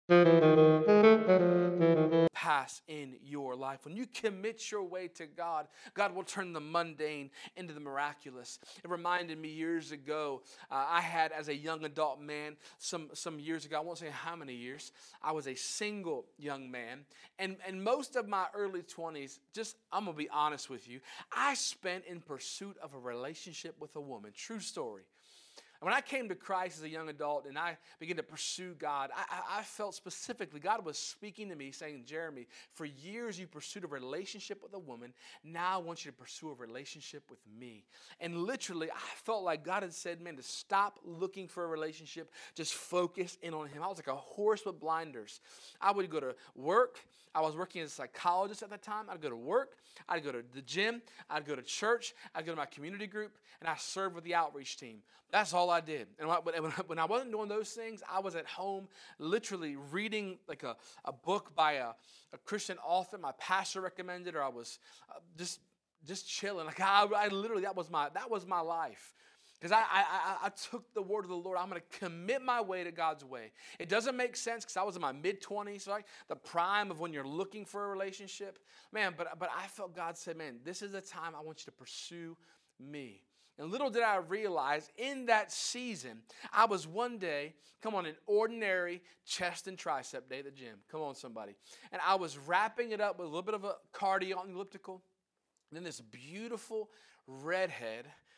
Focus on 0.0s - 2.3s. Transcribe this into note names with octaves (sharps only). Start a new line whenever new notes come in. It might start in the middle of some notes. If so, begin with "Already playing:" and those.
F3
E3
D#3
D#3
G#3
A3
F#3
F3
E3
D#3
E3